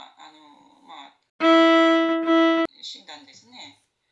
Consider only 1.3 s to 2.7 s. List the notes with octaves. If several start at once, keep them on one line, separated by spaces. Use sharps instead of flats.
E4
E4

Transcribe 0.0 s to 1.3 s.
あの、まあ、